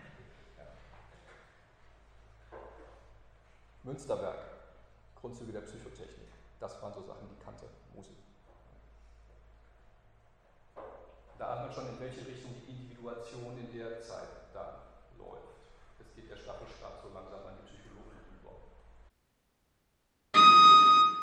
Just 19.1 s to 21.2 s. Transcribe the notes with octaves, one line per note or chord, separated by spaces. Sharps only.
D#6